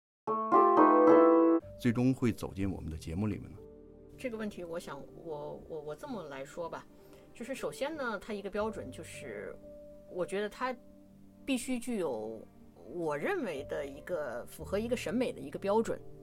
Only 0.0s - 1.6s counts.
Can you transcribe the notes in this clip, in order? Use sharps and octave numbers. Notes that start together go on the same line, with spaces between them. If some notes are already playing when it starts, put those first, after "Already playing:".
A3
F4 G4 A4
A3 D#4 B4
E4 A4 E5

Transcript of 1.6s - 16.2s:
最终会走进我们的节目里面呢？这个问题，我想我我我这么来说吧，就是首先呢，它一个标准就是，我觉得它必须具有。我认为的一个符合一个审美的一个标准，